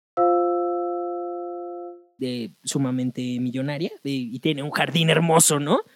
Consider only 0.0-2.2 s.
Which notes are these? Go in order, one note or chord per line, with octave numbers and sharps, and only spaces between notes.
F4 C5 F5 E6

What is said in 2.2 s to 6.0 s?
de, sumamente millonaria de- y tiene un jardín hermoso, ¿no?